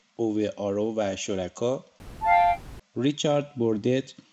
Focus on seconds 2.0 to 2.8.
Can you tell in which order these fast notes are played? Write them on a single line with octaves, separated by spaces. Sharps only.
A5 F5 G5